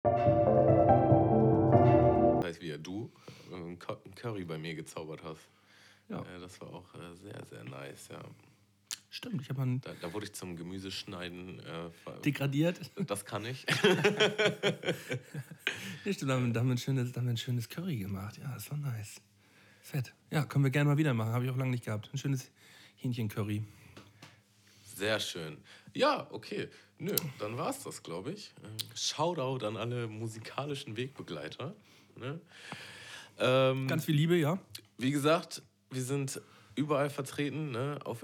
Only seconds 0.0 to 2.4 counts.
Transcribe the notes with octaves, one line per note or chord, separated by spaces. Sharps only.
B2 D5 F5
C2
A3 C5
D5
C2 E5
F5
B2 E5 G5
C2
A3
C2
B2 D5 F5
E2
A3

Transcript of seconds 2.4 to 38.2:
heißt wir, du, ein Cu- ein Curry bei mir gezaubert hast. Ja. Äh, das war auch äh, sehr, sehr nice, ja. stimmt, ich habe mal einen Da, da wurde ich zum Gemüseschneiden. Äh, degradiert. das kann ich. Stimmt, da haben, da haben wir ein schönes, da haben wir ein schönes Curry gemacht. Ja, das war nice. Fett. Ja, können wir gerne mal wieder machen. Habe ich auch lange nicht gehabt. Ein schönes Hähnchen-Curry. Sehr schön. Ja, okay. Nö, dann war's das, glaube ich. Ähm, Shoutout an alle musikalischen Wegbegleiter. Ne? Ähm, Ganz viel Liebe, ja. Wie gesagt, wir sind überall vertreten, ne? auf